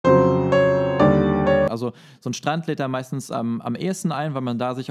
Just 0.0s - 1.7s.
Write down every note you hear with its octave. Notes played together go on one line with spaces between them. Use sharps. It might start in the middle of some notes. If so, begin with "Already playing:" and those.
F2 C#3 F#3 C5
C#5
D#2 D3 G3 D5
C#5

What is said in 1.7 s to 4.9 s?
Also so ein Strand lädt da meistens am, am ehesten ein, weil man da sich